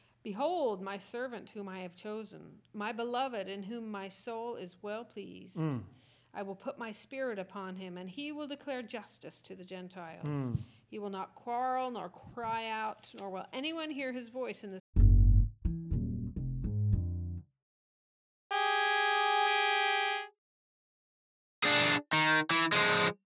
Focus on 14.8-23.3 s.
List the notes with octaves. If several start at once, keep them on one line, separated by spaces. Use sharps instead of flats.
F#1 G#2
E3
D#1 F#2
F1
G#2
F2 D3
G4 G#4
D4 G#4
D#3
E3
F3 G#3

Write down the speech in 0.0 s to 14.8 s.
Behold, my servant whom I have chosen, my beloved in whom my soul is well pleased. Mm. I will put my spirit upon him, and he will declare justice to the Gentiles. Mm. He will not quarrel nor cry out, nor will anyone hear his voice in the